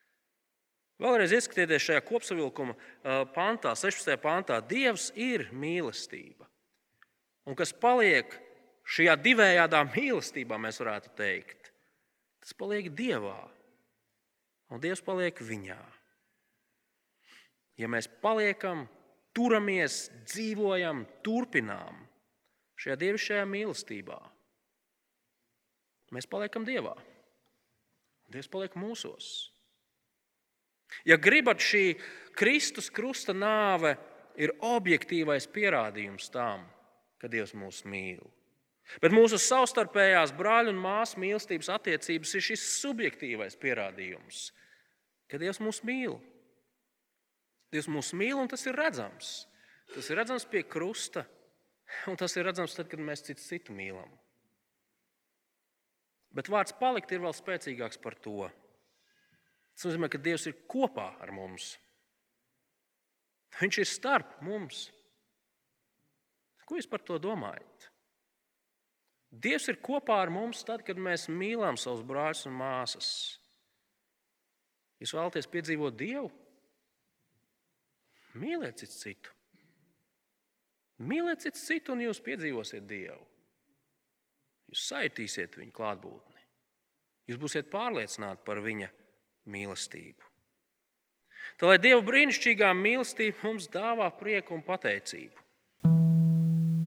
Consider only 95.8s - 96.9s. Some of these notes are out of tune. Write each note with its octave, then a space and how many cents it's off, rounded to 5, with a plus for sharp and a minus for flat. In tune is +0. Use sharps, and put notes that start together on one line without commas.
E3 -20